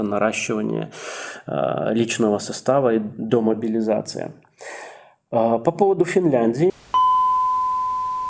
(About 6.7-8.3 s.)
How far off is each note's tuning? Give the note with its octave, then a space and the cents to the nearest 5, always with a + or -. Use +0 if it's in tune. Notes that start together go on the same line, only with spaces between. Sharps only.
B5 +45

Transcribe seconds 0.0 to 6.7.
наращивание э, личного состава и домобилизация. Э, по поводу Финляндии